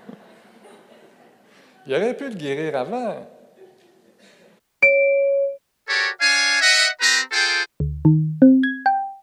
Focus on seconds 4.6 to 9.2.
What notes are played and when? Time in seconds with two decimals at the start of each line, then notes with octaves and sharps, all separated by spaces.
4.82 C#5 D7
5.88 F#4 G4 A4 A#4 C#5 D5
6.21 D4 C#5 F5 G#5
6.61 D#5 E5 F#5
7.01 C4 G4 B4 A#5
7.32 F4 G#4 A4 C5 G5
7.80 D2
8.05 D#3
8.42 C4
8.63 G#6
8.86 G5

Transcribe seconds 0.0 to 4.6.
il aurait pu le guérir avant.